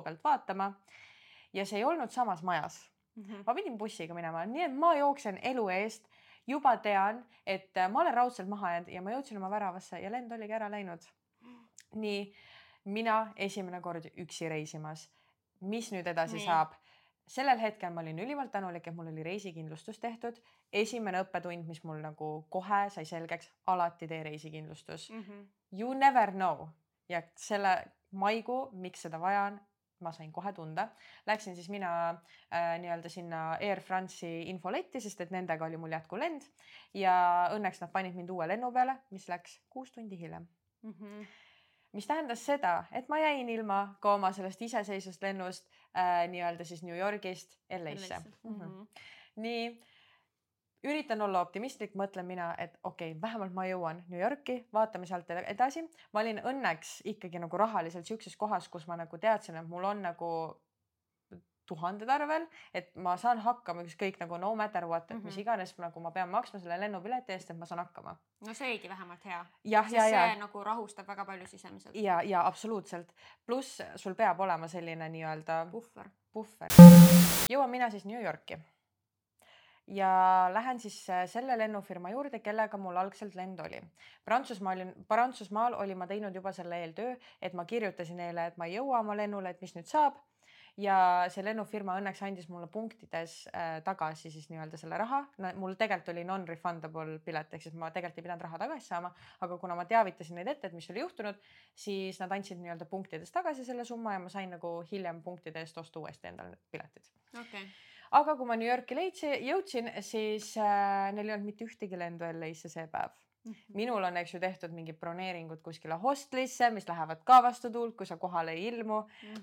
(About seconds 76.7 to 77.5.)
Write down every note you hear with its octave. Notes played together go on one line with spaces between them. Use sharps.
F3